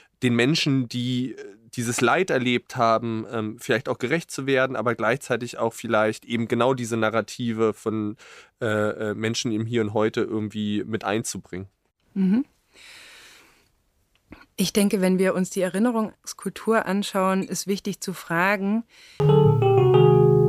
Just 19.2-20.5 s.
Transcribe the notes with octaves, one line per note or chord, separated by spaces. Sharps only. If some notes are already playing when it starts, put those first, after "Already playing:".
Already playing: D3 G#4
F#3 A4
A#2
G3 G4
C3 F#4
D#3 G#3 G#4